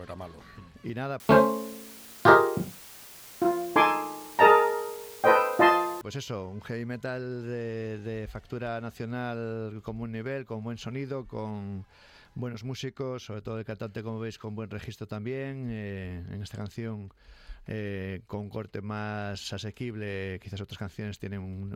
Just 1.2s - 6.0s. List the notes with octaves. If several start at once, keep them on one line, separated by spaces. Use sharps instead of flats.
A3 C#4 C5
F4 G4 G#4 A#4 D#5
F4
D#4 A4 G#5 C6 D6
G#4 A#4 D#5 A5 A#5
A4 B4 C5 D#5 G5
F4 D#5 A5 C6